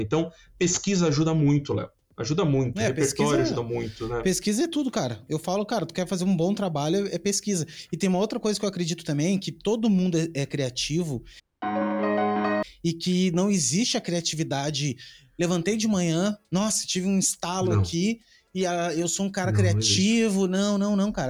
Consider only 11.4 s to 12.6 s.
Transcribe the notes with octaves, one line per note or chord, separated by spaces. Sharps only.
G#2 F#5
C#5
G#2
C#5
G#3 D#5
G#3 F#5
G#2
D#5